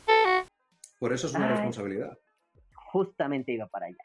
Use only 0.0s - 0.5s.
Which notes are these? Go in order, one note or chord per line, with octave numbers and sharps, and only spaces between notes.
A4
F#4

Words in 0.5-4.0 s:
Por eso es una Ay. responsabilidad. Justamente iba para allá.